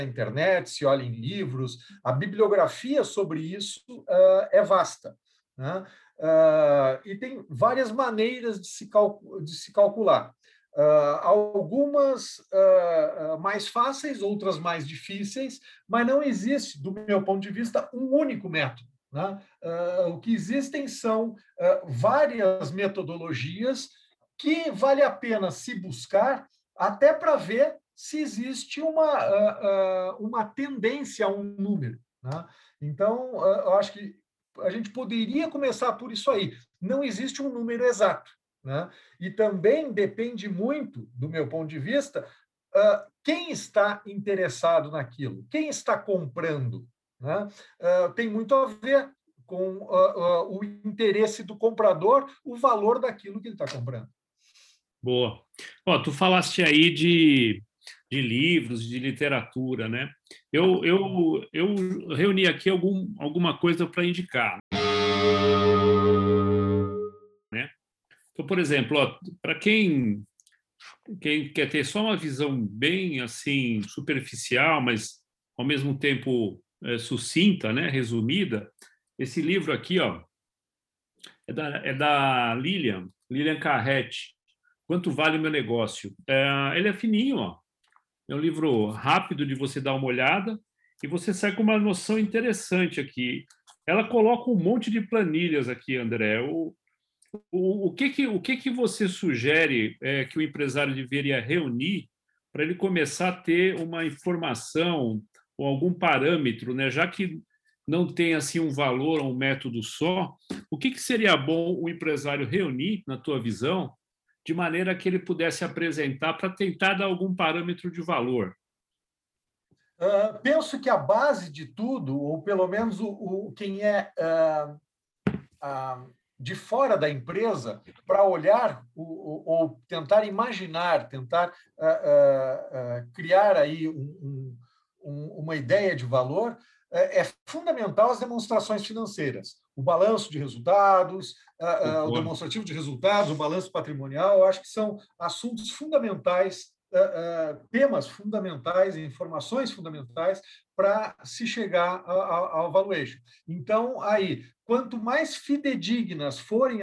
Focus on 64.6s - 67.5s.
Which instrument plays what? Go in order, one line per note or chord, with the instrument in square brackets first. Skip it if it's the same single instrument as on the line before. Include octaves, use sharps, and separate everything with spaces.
[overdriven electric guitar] G2 F5 [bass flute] G#4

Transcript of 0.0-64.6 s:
internet, se olha em livros, a bibliografia sobre isso é vasta. Né? E tem várias maneiras de se, de se calcular. Uh, algumas uh, mais fáceis, outras mais difíceis, mas não existe, do meu ponto de vista, um único método. Né? Uh, o que existem são várias metodologias que vale a pena se buscar, até para ver se existe uma, uma tendência a um número. Né? Então, eu acho que a gente poderia começar por isso aí. Não existe um número exato. Né? E também depende muito, do meu ponto de vista, uh, quem está interessado naquilo, quem está comprando. Né? Uh, tem muito a ver com uh, o interesse do comprador, o valor daquilo que ele está comprando. Boa. Ó, tu falaste aí de, de livros, de literatura, né? Eu, eu, eu reuni aqui algum, alguma coisa para indicar,